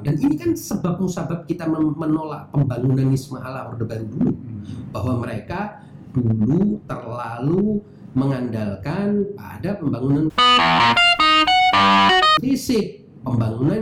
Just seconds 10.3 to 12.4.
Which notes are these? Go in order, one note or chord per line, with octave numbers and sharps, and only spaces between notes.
B3
E2
A#2
F5
D#4
F#5
G2
F#4
D#5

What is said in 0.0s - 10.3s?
Dan ini kan sebab musabab kita menolak pembangunanisme ala Orde Baru dulu. Bahwa mereka dulu terlalu mengandalkan pada pembangunan